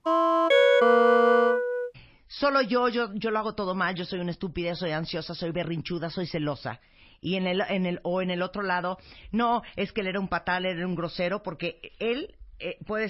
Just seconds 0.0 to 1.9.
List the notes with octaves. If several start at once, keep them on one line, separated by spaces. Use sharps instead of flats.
E4 C6
B4 C#5
A#3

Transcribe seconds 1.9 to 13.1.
solo yo, yo, yo lo hago todo mal, yo soy una estúpida, soy ansiosa, soy berrinchuda, soy celosa. Y en el, en el, o en el otro lado, no, es que él era un patal, él era un grosero, porque él eh, puede